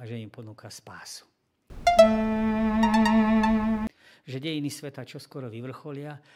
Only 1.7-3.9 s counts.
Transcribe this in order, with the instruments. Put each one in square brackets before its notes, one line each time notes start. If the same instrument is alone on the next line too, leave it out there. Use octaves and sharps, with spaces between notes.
[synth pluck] F5
[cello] A3 [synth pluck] E5
[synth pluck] A#5
A5
A#5
A5